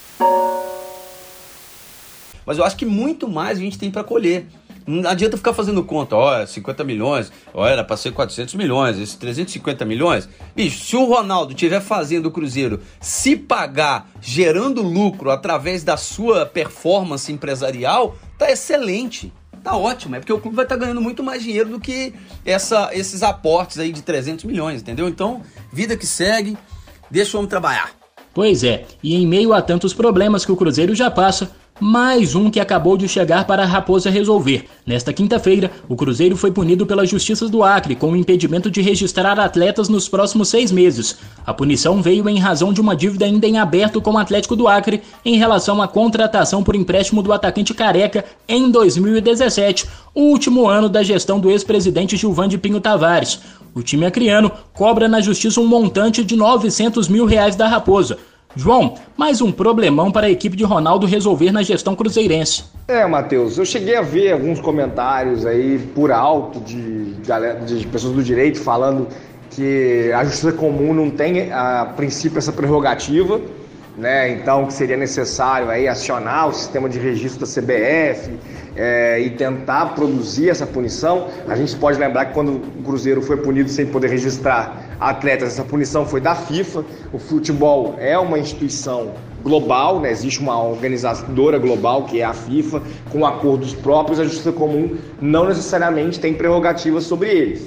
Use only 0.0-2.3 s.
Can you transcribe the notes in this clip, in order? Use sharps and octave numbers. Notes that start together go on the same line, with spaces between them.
F#4 C#5 D5 A#5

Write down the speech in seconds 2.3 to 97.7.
Mas eu acho que muito mais a gente tem para colher. Não adianta ficar fazendo conta, ó, 50 milhões, ó, era para ser 400 milhões, esses 350 milhões. Bicho, se o Ronaldo estiver fazendo o Cruzeiro se pagar, gerando lucro através da sua performance empresarial, tá excelente. Tá ótimo, é porque o clube vai estar tá ganhando muito mais dinheiro do que essa, esses aportes aí de 300 milhões, entendeu? Então, vida que segue, deixa o homem trabalhar. Pois é, e em meio a tantos problemas que o Cruzeiro já passa, mais um que acabou de chegar para a Raposa resolver. Nesta quinta-feira, o Cruzeiro foi punido pela Justiça do Acre com o impedimento de registrar atletas nos próximos seis meses. A punição veio em razão de uma dívida ainda em aberto com o Atlético do Acre em relação à contratação por empréstimo do atacante Careca em 2017, o último ano da gestão do ex-presidente Gilvan de Pinho Tavares. O time acriano cobra na justiça um montante de 900 mil reais da Raposa. João, mais um problemão para a equipe de Ronaldo resolver na gestão cruzeirense. É, Matheus, eu cheguei a ver alguns comentários aí por alto de, de pessoas do direito falando que a justiça comum não tem a princípio essa prerrogativa, né? Então que seria necessário aí acionar o sistema de registro da CBF é, e tentar produzir essa punição. A gente pode lembrar que quando o Cruzeiro foi punido sem poder registrar atletas, essa punição foi da FIFA. O futebol é uma instituição global, né? existe uma organizadora global que é a FIFA, com acordos próprios, a Justiça Comum não necessariamente tem prerrogativas sobre eles.